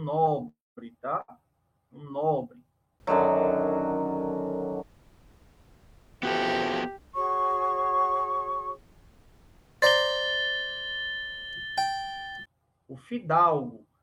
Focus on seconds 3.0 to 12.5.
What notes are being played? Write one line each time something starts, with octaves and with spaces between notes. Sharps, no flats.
F#2 D3 D#3 F#3
C#3 E3 F3 B3 F#4 G4 A4
F#4 G#4 C#5 C#6
C5 D5 A#5 A6 G7
G5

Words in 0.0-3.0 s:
um nobre, tá? Um nobre.